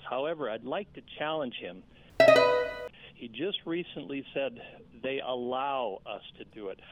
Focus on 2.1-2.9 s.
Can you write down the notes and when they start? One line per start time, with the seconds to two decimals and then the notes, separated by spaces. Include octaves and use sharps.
2.20 E5
2.28 D#5
2.36 B4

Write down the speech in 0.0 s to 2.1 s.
However, I'd like to challenge him.